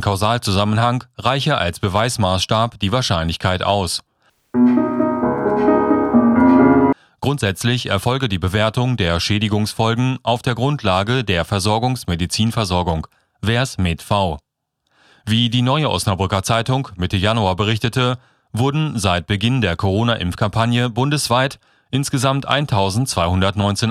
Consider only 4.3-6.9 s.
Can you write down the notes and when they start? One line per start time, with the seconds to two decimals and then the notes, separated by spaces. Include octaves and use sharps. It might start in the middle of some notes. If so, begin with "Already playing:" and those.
4.54 B2
4.77 D#4
4.99 D#4
5.23 C#2
5.45 G#3
5.68 D#4
5.91 D#4
6.14 A#2
6.36 F2
6.59 C#3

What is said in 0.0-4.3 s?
Kausalzusammenhang reiche als Beweismaßstab die Wahrscheinlichkeit aus.